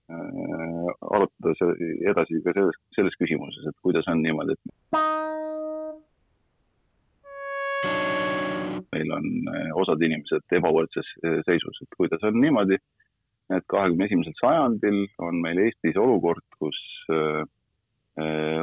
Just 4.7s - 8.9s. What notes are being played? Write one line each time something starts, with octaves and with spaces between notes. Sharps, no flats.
D#4
C#5
F#3 D4 D#4